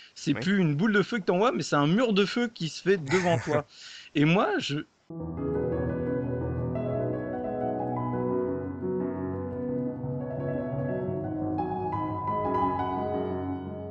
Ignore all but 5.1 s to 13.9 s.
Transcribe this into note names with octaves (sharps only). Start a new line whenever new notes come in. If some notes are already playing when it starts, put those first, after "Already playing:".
Already playing: E3
E2
C#3 G#4
E1 B4
E2 C#5
E1 B4
C#3 B4
E1
E2
E1
G#3 E5
B1 C#5
B4
B2 C#5
B3
F#5
G#3 E5
B1 F#5
B2 G#5
B3 B5
F#3 B4
F#2
C#3
B3
F#3
F#2
C#3
B3
B3
C#2
B2
C#2
B3 C#5
E5
C#2 C#5
E5
B2 C#5
C#2
C#5
F#3 E5
G#1
G#2 F#5
G#1
F#3 G#5
G#1
G#2 B5
G#1
G#3 B5
F#2 G#5
B5
C#3 G#5
F#2 F#5
G#3
F#2
C#3
F#2
G#3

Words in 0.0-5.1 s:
c'est plus une boule de feu que t'envoies, mais c'est un mur de feu qui se fait devant toi. Et moi, je,